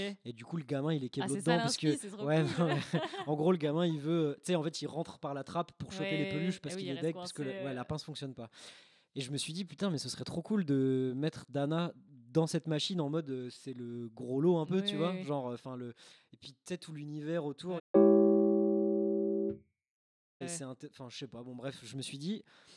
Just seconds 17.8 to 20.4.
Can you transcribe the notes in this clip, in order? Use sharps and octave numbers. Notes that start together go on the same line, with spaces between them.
G#3 E4 G4 C#5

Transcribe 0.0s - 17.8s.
Et du coup, le gamin, il est Ah, keblo c'est dedans parce que. ouais, cool. en gros, le gamin, il veut. Tu sais, en fait, il rentre par la trappe pour choper les peluches parce eh oui, qu'il il est deg parce que la, coincé, ouais, euh. la pince fonctionne pas. Et je me suis dit, putain, mais ce serait trop cool de mettre Dana dans cette machine en mode euh, c'est le gros lot un peu, tu vois. oui. Genre, enfin, le. Et puis, tu sais, tout l'univers autour.